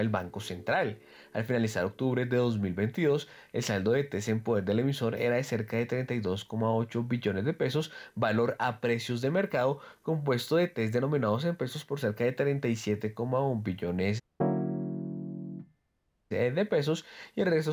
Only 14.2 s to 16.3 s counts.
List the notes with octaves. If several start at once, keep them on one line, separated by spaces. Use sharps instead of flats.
D3 F#3 A#3 C#4 E4 F#4